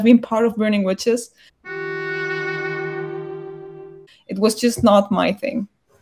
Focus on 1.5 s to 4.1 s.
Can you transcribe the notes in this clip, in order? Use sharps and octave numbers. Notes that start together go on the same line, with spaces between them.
D#3 F3 F#4 G4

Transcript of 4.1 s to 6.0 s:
It was just not my thing,